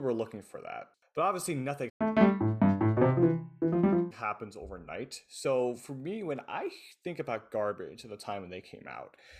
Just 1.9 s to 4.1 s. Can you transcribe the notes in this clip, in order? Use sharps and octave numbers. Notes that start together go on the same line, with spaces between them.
A3
A3
G3
A2
G2
A2
B2
C3
F3
E3
E3
F3
G3
F3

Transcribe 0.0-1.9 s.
were looking for that. But obviously, nothing